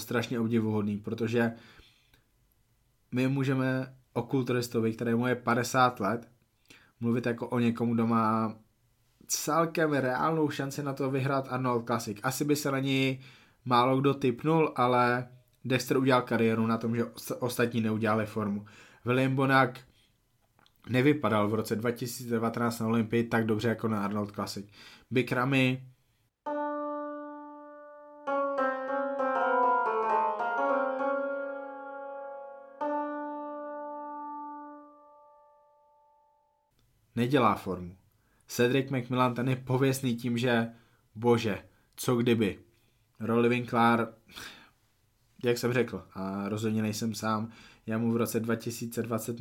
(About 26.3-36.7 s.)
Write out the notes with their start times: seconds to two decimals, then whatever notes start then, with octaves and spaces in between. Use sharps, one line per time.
26.46 D4
28.27 C#4
28.58 C4
28.88 C#4
29.19 C4
29.35 A#3
29.41 B3
29.63 A#3
29.86 A3
30.02 A3
30.09 G#3
30.39 A#3
30.58 C#4
30.69 C4
30.99 C#4
32.81 D4